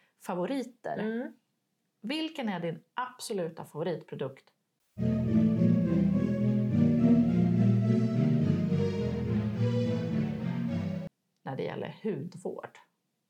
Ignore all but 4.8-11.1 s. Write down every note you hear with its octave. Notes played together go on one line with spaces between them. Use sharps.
E2 B2 F#3 A3 D#5
G#2 E3 A3 D5
A#2 F3 G#3 C#5
E2 C3 E3 G3 C5
B2 G#3 C#5
B2 G#3
G2 D#3 F#3 A#3 D5
E2 B2 F#3 A#3 E5
A#2 F3 G#3 F5
A#2 G3 A#3 E5
B2 F#3 A3 E5
C3 D#3 G3 A#3
G2 D3 F3 G#3 D#5
G2 D3 F#3 A#4
E2 B2 G#3
A2 F3 G#3
A#2 G3 A#3 B4
G#2 E3 A3
D#2 D3 F#3 A3
C3 F3 A#3
G2 E3 G3 C#5